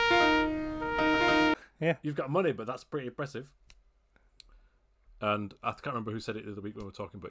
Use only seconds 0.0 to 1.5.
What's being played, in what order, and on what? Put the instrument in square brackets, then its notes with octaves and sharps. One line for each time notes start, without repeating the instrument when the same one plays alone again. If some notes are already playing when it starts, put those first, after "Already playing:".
Already playing: [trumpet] A#4
[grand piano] F4
D#4
[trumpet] A#4
[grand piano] D#4
D#4
F4
D#4